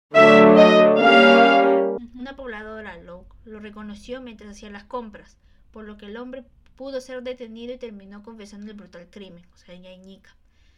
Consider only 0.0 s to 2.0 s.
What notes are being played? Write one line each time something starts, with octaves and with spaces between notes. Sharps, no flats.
D3 F#3 A3 D4 E5
D#5
G3 A#3 C#4 F5